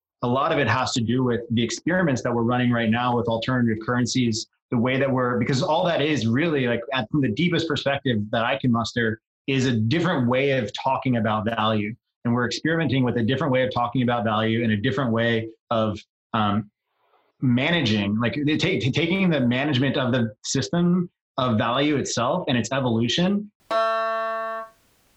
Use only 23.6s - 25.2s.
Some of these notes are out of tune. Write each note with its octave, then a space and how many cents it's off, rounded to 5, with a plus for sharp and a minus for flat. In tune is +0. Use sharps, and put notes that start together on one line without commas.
A3 +30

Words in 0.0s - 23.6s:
a lot of it has to do with the experiments that we're running right now with alternative currencies, the way that we're, because all that is really like at, from the deepest perspective that I can muster is a different way of talking about value. And we're experimenting with a different way of talking about value and a different way of um, managing, like t- taking the management of the system of value itself and its evolution